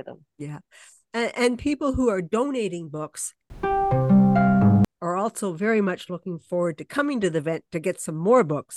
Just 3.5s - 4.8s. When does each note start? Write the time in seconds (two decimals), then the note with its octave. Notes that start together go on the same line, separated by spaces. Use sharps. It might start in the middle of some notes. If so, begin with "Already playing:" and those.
3.63 G4
3.91 C3
4.09 G3
4.35 F5
4.61 G#2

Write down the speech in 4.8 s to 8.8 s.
are also very much looking forward to coming to the event to get some more books.